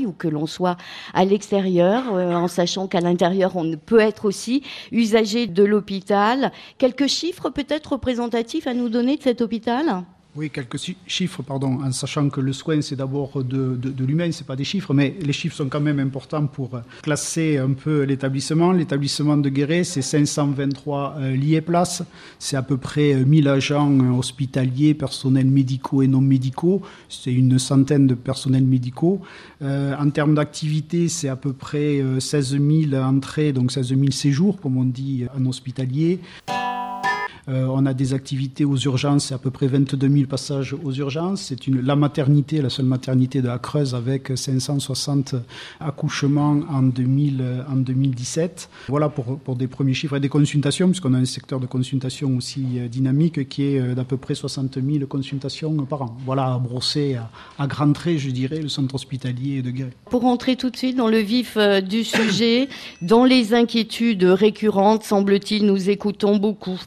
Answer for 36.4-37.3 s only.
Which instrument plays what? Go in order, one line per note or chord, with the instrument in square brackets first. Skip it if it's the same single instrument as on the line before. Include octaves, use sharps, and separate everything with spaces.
[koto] G3 B3
[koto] G#4 A#4 [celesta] G5 B5 A6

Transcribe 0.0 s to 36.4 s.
ou que l'on soit à l'extérieur, euh, en sachant qu'à l'intérieur, on peut être aussi usager de l'hôpital. Quelques chiffres peut-être représentatifs à nous donner de cet hôpital? Oui, quelques chiffres, pardon, en sachant que le soin, c'est d'abord de, de, de l'humain, pas des chiffres, mais les chiffres sont quand même importants pour classer un peu l'établissement. L'établissement de Guéret, c'est 523 euh, lits et places, c'est à peu près 1000 agents euh, hospitaliers, personnels médicaux et non médicaux, c'est une centaine de personnels médicaux. Euh, en termes d'activité, c'est à peu près 16 000 entrées, donc 16 000 séjours, comme on dit en hospitalier.